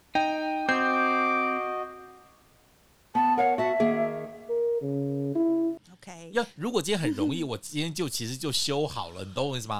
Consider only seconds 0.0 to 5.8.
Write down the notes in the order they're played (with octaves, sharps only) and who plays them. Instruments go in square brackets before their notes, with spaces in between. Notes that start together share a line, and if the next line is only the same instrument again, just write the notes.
[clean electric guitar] D#4 [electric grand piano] G5
[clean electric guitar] C4 [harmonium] F#4 D#5 [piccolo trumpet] D6 [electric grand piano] G6
[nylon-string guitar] B3 [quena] A5
[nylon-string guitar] A#4 C#5 F5 [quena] F#5
[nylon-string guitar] F#4 A5 [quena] E5
[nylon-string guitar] D#3 A#3 G#4
[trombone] A#4
C#3
E4